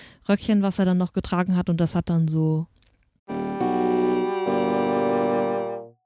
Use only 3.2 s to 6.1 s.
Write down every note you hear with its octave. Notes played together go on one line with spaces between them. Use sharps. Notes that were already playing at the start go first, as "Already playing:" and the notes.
D#1 G3
B1 F#4
G1 A#2